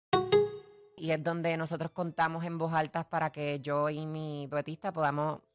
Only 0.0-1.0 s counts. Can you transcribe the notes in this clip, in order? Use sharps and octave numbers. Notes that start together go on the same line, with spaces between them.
F#4
G#4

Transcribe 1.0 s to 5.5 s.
Y es donde nosotros contamos en voz alta para que yo y mi duetista podamos